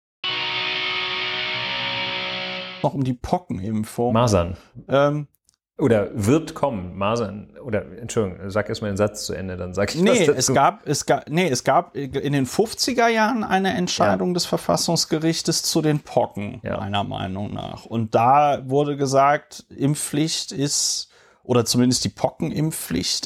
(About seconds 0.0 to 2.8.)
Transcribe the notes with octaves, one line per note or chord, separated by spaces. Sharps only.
F#3 D#4